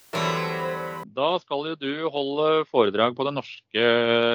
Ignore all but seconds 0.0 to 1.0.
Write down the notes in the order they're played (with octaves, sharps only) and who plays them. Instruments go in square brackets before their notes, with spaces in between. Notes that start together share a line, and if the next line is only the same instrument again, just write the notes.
[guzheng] E2 G3 A#4 [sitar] D3 F#3 A3 [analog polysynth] C5 B5